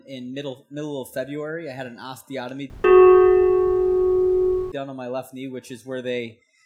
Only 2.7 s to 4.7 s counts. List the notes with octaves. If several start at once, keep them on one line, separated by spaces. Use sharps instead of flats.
F#4 G#4